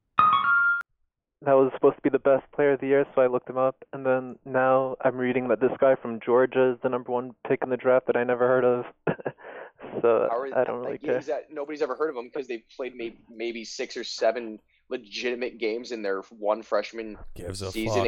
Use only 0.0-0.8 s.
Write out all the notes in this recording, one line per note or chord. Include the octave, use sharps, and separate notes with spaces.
D#6
C#6
F6